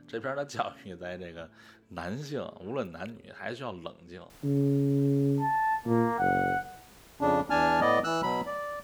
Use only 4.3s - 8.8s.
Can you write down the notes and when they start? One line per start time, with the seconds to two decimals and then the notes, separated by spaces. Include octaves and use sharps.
4.44 C#3
5.41 A5
5.86 A#2 A#3
6.19 F#1 F#5
7.21 F2 C#3 D4
7.50 E2 D4 G#5 A5 F6
7.81 A2 B3 D5 D#5
8.04 E3 E6 F#6
8.23 B2 F#3 B5
8.46 D5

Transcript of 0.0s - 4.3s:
这片儿的教育在这个男性无论男女还需要冷静。